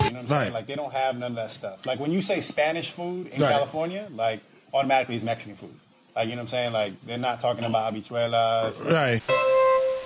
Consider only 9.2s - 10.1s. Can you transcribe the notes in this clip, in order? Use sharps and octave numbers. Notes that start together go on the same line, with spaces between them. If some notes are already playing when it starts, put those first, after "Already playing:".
C5 E5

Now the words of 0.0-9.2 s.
You know what I'm saying? Right. Like they don't have none of that stuff. Like when you say Spanish food in Right. California, like automatically it's Mexican food. Like you know what I'm saying? Like they're not talking about habichuelas, Right.